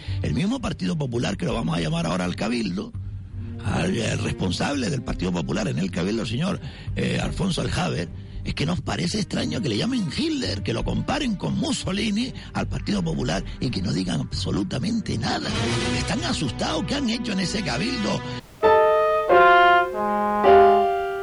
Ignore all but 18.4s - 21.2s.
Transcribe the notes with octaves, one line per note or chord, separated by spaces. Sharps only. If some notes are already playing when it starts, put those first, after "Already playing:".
A4 D#5 A5
F4 F#4 C5
G#3
G4 D5 F5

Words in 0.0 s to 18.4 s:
El mismo Partido Popular, que lo vamos a llamar ahora al Cabildo, al eh, responsable del Partido Popular en el Cabildo, señor eh, Alfonso Aljaver, es que nos parece extraño que le llamen Hitler, que lo comparen con Mussolini al Partido Popular y que no digan absolutamente nada. Están asustados que han hecho en ese cabildo